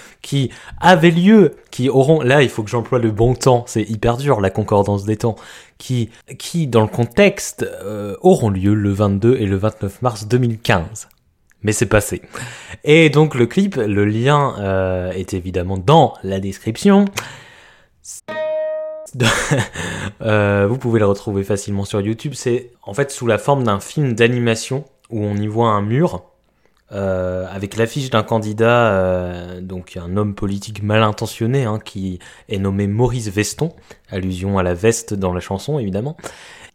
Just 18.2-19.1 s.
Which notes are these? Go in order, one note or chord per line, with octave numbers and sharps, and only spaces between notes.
D#4 D#5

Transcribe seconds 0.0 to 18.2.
qui avaient lieu, qui auront. Là, il faut que j'emploie le bon temps. C'est hyper dur la concordance des temps. Qui, qui dans le contexte, euh, auront lieu le 22 et le 29 mars 2015 mais c'est passé. Et donc le clip, le lien euh, est évidemment dans la description.